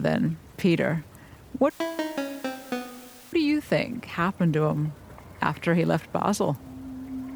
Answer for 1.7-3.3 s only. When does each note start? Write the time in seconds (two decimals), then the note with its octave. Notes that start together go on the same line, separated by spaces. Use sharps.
1.80 E4
1.99 D#4
2.17 C#4
2.44 C4
2.72 B3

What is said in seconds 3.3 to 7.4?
do you think happened to him after he left Basel?